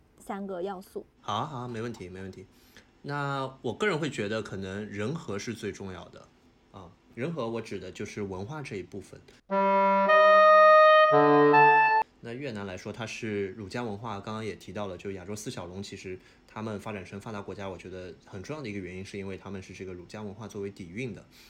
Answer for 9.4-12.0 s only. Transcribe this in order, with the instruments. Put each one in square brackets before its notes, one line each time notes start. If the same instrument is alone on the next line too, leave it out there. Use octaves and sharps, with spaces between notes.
[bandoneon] G3
D#5
D3
A5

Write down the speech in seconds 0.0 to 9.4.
三个要素？好啊，好啊，没问题，没问题。那我个人会觉得，可能人和是最重要的啊。人和我指的就是文化这一部分。